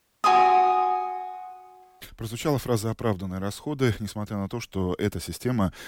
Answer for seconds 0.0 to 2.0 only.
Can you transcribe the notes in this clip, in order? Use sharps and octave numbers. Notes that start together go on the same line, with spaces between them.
F#4 G#5 C6 D#6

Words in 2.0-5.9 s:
Прозвучала фраза «оправданные расходы», несмотря на то, что эта система